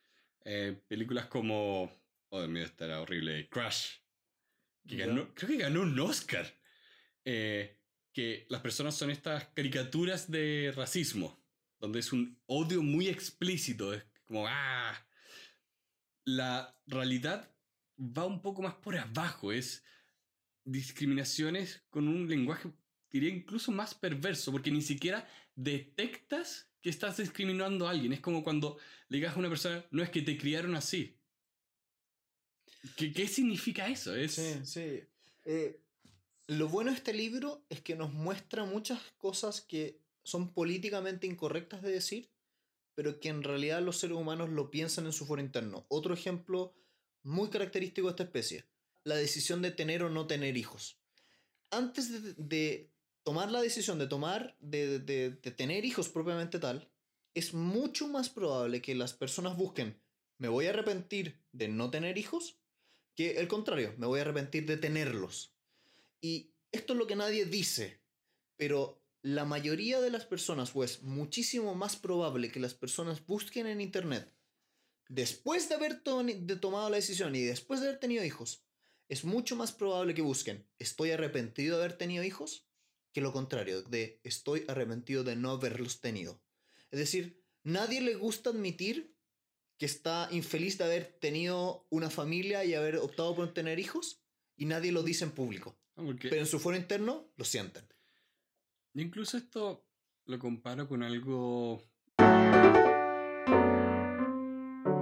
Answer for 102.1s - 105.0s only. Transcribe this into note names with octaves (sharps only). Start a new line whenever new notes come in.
A1 A2 F#3 A3 F#4 A4
D4 F#4
E4 G4
F#4 A4
D4 F#4
C4
F#2 F#3 A3 B3 D4
C4
D3 F#3